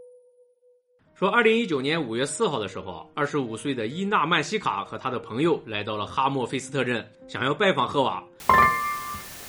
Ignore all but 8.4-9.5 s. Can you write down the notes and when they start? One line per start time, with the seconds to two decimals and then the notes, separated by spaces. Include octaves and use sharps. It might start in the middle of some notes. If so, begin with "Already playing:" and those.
8.49 C6
8.54 A6
8.58 D6
8.62 C7